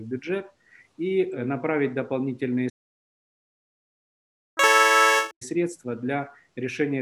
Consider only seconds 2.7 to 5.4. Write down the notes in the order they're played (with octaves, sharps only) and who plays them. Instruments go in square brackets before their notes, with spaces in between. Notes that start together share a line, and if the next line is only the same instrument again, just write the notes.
[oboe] E4 [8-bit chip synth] A4 C#5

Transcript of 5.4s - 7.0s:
средства для решения